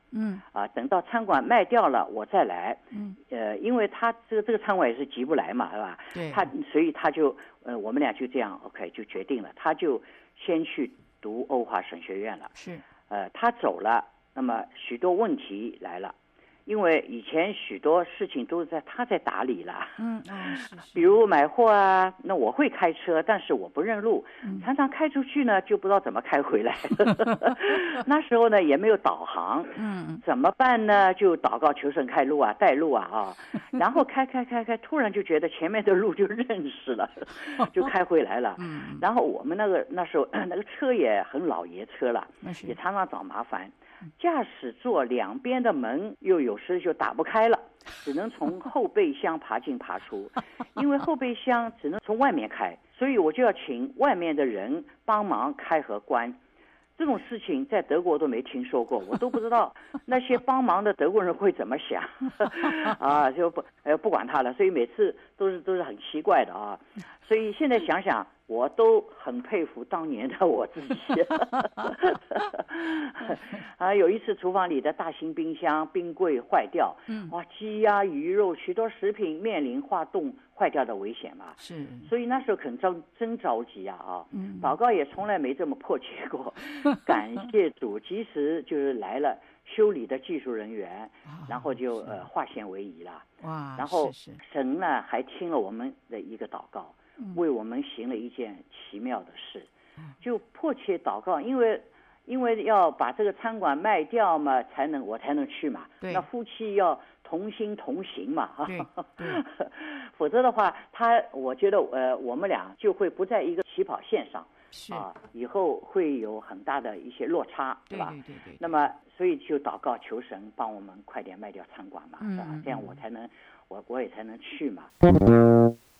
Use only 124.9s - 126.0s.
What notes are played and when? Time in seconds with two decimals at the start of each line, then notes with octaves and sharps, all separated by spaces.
125.03 F3
125.09 F#2
125.15 D#3
125.21 G2
125.27 A#2